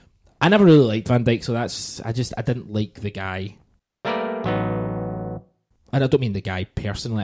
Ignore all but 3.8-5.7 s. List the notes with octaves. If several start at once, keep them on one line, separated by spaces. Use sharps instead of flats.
G3 A3 A#3 A#4 B4 D5
A1 F#3 B3 D#4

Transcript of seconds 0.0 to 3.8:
I never really liked Van Dijk, so that's I just I didn't like the guy.